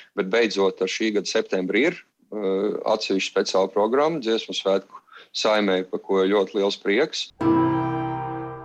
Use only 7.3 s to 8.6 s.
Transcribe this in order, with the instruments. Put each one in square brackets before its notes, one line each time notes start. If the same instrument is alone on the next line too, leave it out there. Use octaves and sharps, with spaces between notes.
[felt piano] C2 C3 E3 [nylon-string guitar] E4 [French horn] A#4 [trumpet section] G5